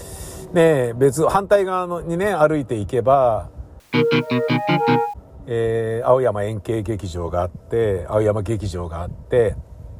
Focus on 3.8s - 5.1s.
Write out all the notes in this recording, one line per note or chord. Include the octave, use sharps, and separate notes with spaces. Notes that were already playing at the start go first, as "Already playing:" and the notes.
B2 D#3 A#4
B2 D#3
D#5
B2
B2 D#3 G#5
D3 F3
A#4
B2 D#3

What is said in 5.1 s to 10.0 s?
えー、青山円形劇場があって、青山劇場があって、